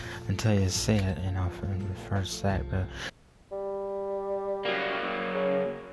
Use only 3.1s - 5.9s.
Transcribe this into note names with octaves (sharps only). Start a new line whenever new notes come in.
G3
F#3 A#3
C#3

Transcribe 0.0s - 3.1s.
until you see it, you know, from the first sight. But,